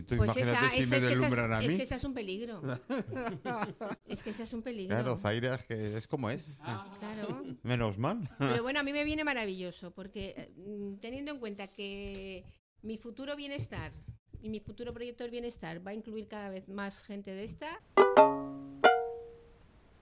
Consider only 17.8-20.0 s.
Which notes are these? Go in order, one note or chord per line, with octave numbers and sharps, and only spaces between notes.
G4 G#4 B4
C#3 D#5 A5
A#4 F5 F#5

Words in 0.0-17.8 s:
Tú pues imagínate esa, si esa- me es, deslumbran a es, mí. es que esa es un peligro. es que esa es un peligro. Claro, Zaire es, que es como es. Claro. Menos mal. Pero bueno, a mí me viene maravilloso, porque eh, teniendo en cuenta que mi futuro bienestar y mi futuro proyecto del bienestar va a incluir cada vez más gente de esta,